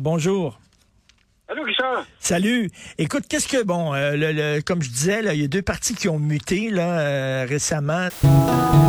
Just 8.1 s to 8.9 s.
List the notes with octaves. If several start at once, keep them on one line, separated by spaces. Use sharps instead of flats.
C#3 E3
B3 E4
D3 E3